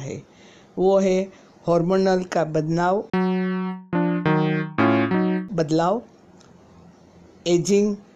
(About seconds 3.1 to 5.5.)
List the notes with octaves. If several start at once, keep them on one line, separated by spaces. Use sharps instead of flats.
F#3
F3 D4
D#3 F#3
A2 C#4 F4
F#3 D#4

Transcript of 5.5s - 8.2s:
बदलाव एजिंग